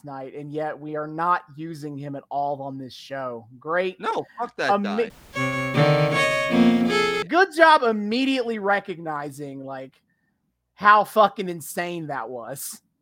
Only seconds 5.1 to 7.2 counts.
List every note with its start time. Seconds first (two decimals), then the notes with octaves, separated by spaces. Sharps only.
5.34 C3 C#5
5.74 D3 D#3
6.15 C#5 D#5
6.49 F2 A#3 B3
6.87 G#4 A4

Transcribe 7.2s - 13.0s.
good job immediately recognizing like how fucking insane that was